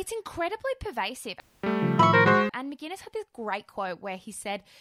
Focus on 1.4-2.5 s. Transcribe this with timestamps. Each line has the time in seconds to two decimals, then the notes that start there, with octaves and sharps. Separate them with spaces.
1.63 G3 A3
1.82 C#3 F3
1.99 A2 D#3 F3 E5 B5 C#6
2.14 A#4 C5
2.26 G#3 F#4 C5